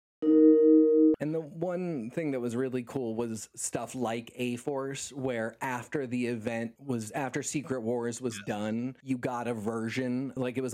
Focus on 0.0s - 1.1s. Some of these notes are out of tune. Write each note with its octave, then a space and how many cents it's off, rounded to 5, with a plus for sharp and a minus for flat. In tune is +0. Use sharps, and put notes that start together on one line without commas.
D#4 +10 A#4 +0